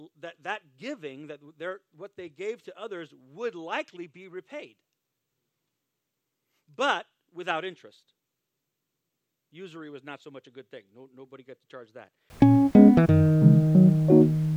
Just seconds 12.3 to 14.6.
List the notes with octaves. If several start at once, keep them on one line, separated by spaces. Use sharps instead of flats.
A#2 C#4
G#3 B3 C#4
E3
F#2 D#3
C#3 E3 G#3
F#3
A#3 D#4 F#4 C#5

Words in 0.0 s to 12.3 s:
that that giving, that what they gave to others, would likely be repaid, but without interest. Usury was not so much a good thing. No, nobody got to charge that.